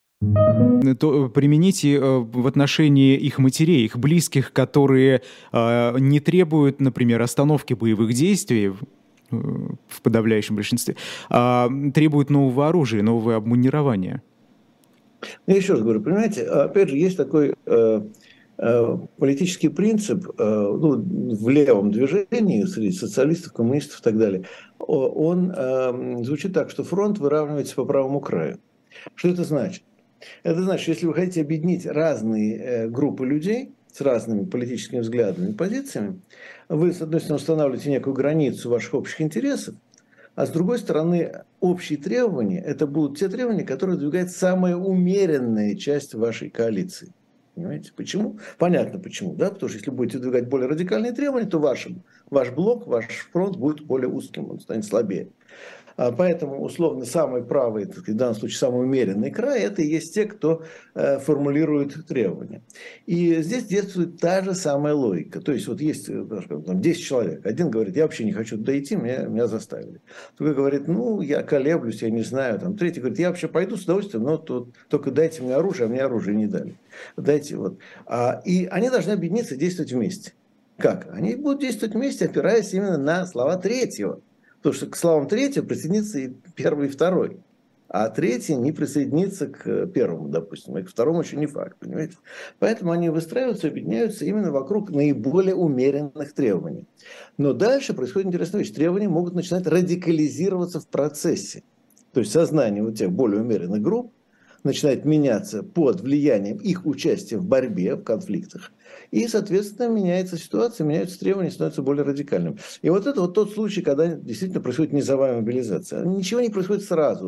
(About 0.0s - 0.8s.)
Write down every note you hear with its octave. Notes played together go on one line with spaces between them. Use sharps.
G#2
D#5
A2
B3